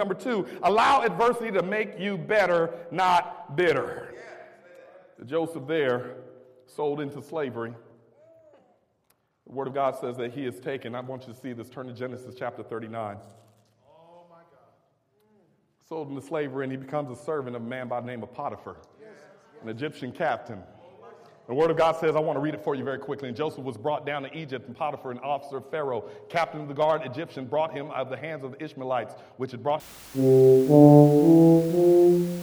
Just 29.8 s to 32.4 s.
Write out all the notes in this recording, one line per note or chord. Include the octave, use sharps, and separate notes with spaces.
C3
D3
E3
F3